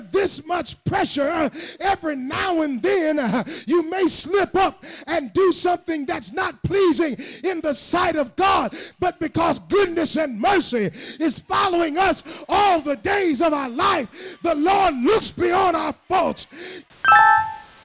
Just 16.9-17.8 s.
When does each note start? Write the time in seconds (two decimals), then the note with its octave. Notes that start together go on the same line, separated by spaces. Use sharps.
17.05 G6
17.08 E6
17.12 G#5
17.15 A6
17.19 A5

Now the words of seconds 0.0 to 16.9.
this much pressure, every now and then you may slip up and do something that's not pleasing in the sight of God. But because goodness and mercy is following us all the days of our life, the Lord looks beyond our faults